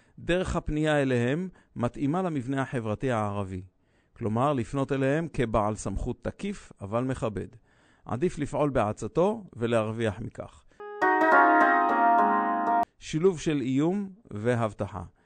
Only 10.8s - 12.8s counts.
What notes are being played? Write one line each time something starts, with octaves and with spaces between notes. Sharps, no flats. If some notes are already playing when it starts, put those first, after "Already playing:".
Already playing: G#4
D#4 F#4
D#4
C#4 F4
C4 D#4
A#3 C#4
G#3 C4
A#3